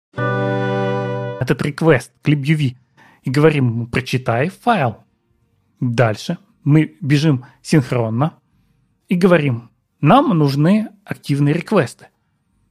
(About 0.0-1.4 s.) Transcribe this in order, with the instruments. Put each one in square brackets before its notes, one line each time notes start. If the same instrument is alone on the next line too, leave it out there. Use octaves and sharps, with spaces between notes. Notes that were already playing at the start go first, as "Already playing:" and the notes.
[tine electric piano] B2 [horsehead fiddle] G3 [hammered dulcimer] D4 [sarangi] B4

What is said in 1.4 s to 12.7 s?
этот request к libuv и говорим, прочитай файл. Дальше мы бежим синхронно и говорим, нам нужны активные реквесты.